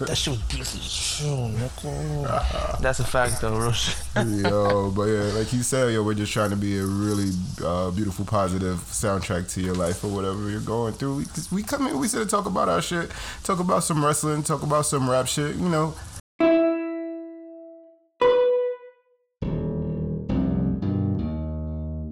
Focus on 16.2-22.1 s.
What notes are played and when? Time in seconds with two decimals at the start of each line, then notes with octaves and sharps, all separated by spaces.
16.40 E4
18.22 B4
19.42 D#1 E2
20.29 F1 C2 F#2 D3
20.82 G2 B2 D#3
21.19 D#2